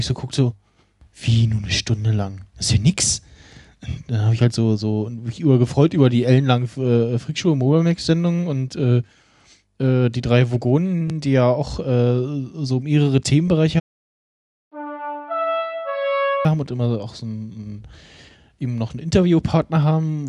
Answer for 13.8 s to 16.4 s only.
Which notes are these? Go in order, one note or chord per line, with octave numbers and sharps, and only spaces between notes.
D4
E5
C#5